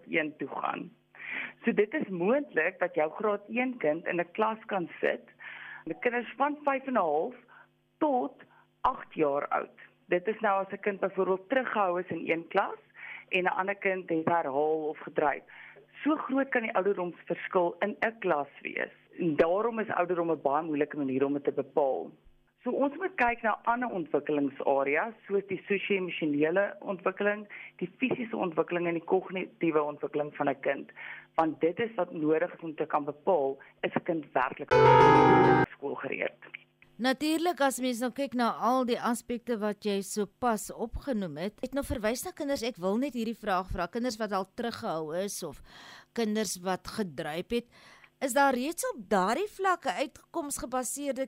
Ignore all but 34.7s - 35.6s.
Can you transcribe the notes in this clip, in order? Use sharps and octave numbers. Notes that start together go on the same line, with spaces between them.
C3 A4 B4
C3 G#4 A#4
D#3 G#4
C3 G#4
F#3
C3 G4